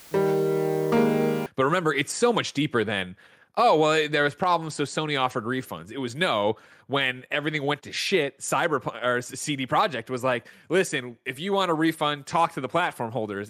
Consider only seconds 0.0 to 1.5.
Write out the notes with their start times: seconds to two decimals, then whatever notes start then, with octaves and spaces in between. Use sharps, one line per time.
0.14 D#3 G3
0.92 A#3
0.96 G#3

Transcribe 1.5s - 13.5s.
But remember, it's so much deeper than oh well, there was problems, so Sony offered refunds. It was no when everything went to shit. Cyber or CD Projekt was like, listen, if you want a refund, talk to the platform holders.